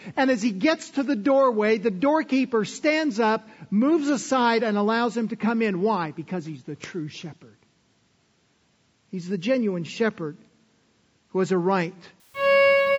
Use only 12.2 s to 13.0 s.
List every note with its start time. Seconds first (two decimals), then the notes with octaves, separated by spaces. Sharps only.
12.38 C#5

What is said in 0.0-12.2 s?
and as he gets to the doorway, the doorkeeper stands up, moves aside and allows him to come in. Why? Because he's the true shepherd. He's the genuine shepherd who has a right